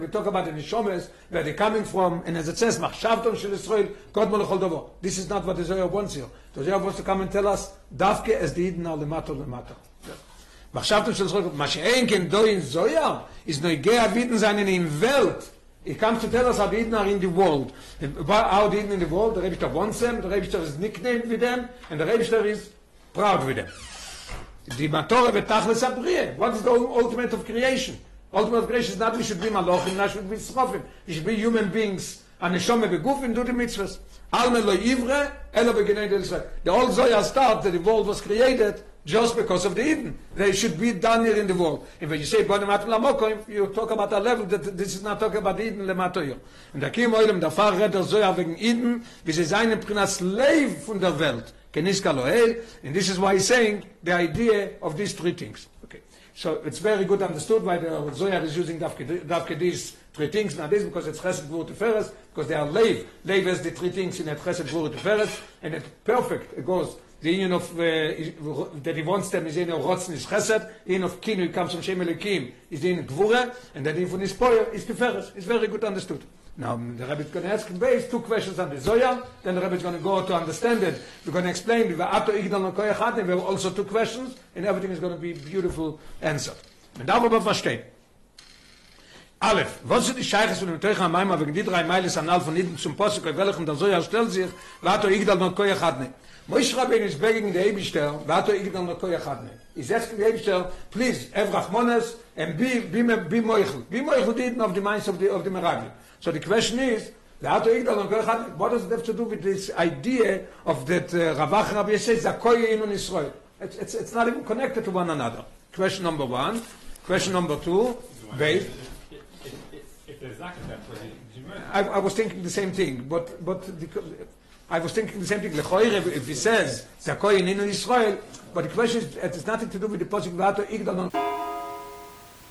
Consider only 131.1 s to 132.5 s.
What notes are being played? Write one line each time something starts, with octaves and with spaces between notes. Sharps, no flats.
E4 G#4 C#5 F5 A#5